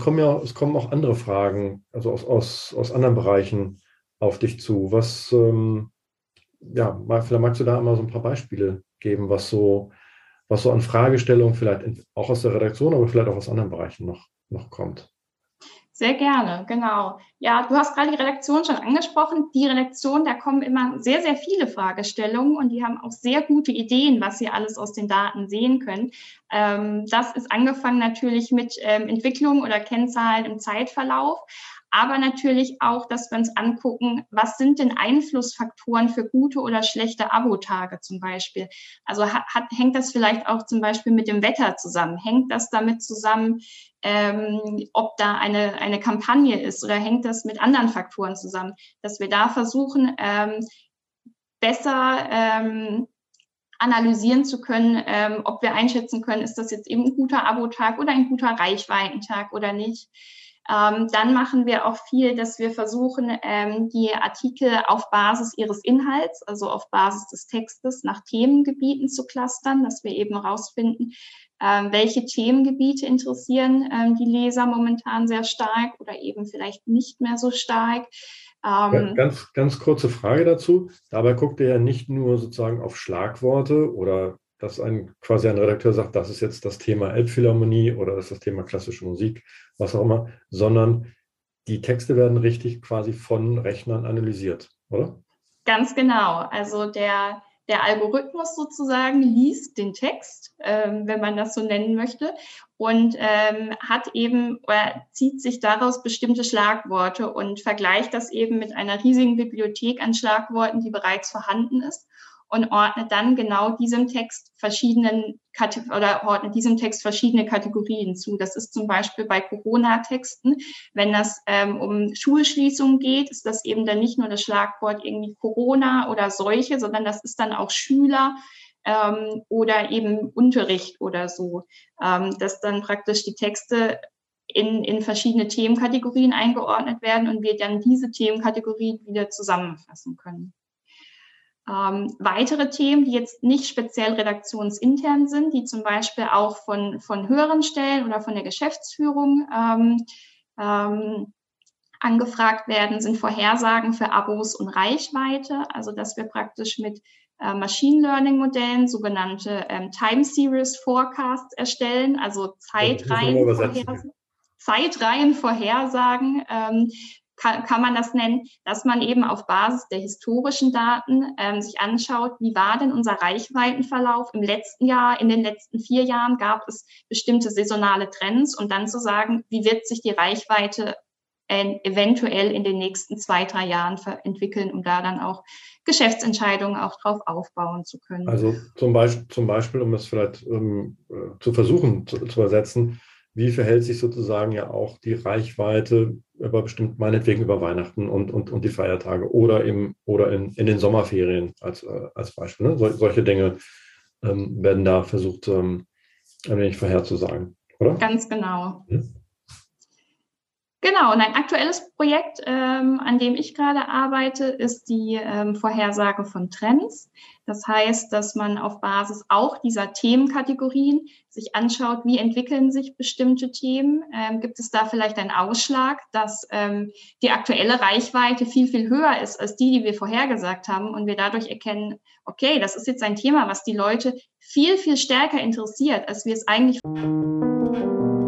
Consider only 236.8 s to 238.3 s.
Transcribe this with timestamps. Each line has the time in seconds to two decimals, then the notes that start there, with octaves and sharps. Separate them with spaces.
236.84 D#3
237.03 D#3
237.22 D#3
237.42 B3
237.62 A#3
237.81 G3
238.00 B2